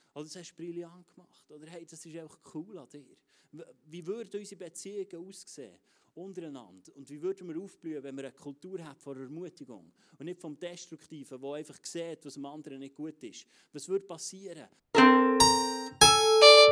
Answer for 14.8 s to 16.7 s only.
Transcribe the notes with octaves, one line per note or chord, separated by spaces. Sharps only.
C4 A4 A#4
A#5
A4 G#5
D5